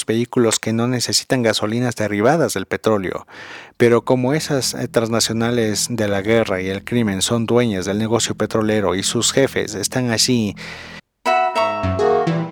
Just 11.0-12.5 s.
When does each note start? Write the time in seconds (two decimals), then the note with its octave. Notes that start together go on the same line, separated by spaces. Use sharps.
11.26 F#4 E5 B5
11.56 G#2 E5 A#5 C#6
11.83 F#2
11.99 D#3 A#3 F#4 G#4
12.27 A#2 E3 G3